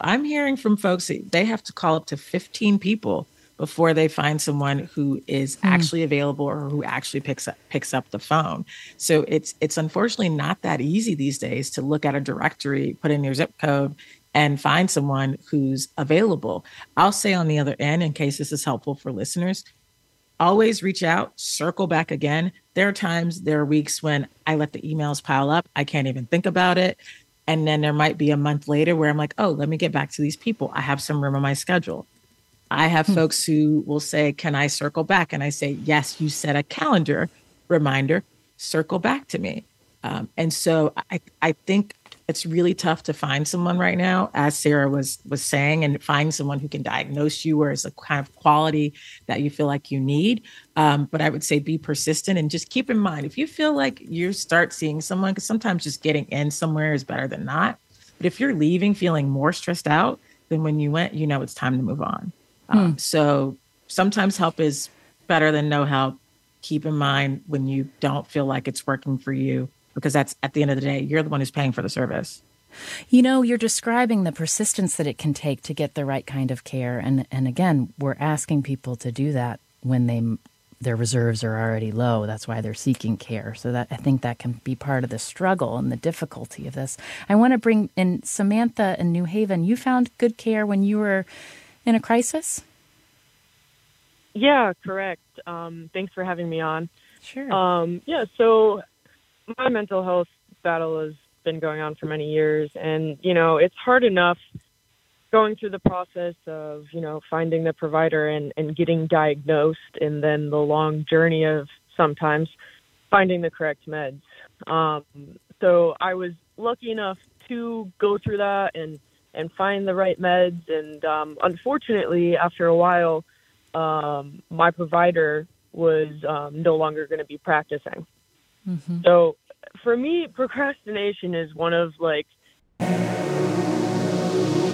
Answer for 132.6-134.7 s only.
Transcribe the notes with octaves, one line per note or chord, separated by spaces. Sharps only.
A#2 D3 F3 F#3 D#4 F#4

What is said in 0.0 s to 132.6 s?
I'm hearing from folks that they have to call up to 15 people before they find someone who is hmm. actually available or who actually picks up picks up the phone. So it's it's unfortunately not that easy these days to look at a directory, put in your zip code and find someone who's available. I'll say on the other end in case this is helpful for listeners, always reach out, circle back again. There are times, there are weeks when I let the emails pile up. I can't even think about it. And then there might be a month later where I'm like, oh, let me get back to these people. I have some room on my schedule. I have folks who will say, Can I circle back? And I say, Yes, you set a calendar reminder, circle back to me. Um, and so I, I think it's really tough to find someone right now, as Sarah was was saying, and find someone who can diagnose you or is a kind of quality that you feel like you need. Um, but I would say be persistent and just keep in mind if you feel like you start seeing someone, because sometimes just getting in somewhere is better than not. But if you're leaving feeling more stressed out than when you went, you know it's time to move on. Um, so sometimes help is better than no help. Keep in mind when you don't feel like it's working for you, because that's at the end of the day, you're the one who's paying for the service. You know, you're describing the persistence that it can take to get the right kind of care, and and again, we're asking people to do that when they their reserves are already low. That's why they're seeking care. So that I think that can be part of the struggle and the difficulty of this. I want to bring in Samantha in New Haven. You found good care when you were in a crisis. Yeah, correct. Um, thanks for having me on. Sure. Um, yeah, so my mental health battle has been going on for many years, and you know it's hard enough going through the process of you know finding the provider and and getting diagnosed, and then the long journey of sometimes finding the correct meds. Um, so I was lucky enough to go through that and and find the right meds, and um, unfortunately, after a while um, my provider was um, no longer going to be practicing. Mm-hmm. So for me, procrastination is one of like,